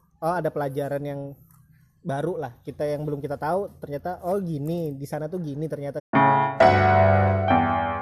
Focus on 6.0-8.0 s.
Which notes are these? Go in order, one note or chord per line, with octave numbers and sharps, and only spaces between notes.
A2 C#3
D2 G2 E5 F#5
E2 G5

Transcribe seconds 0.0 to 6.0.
oh ada pelajaran yang baru lah kita yang belum kita tahu ternyata oh gini di sana tuh gini ternyata